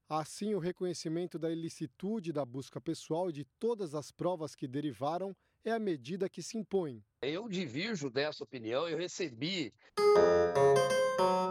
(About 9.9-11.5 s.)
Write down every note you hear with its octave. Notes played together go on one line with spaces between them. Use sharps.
G#4
F2
C#3
C5
C5
F#3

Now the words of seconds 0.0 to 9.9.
Assim, o reconhecimento da ilicitude da busca pessoal e de todas as provas que derivaram é a medida que se impõe. Eu divirjo dessa opinião, eu recebi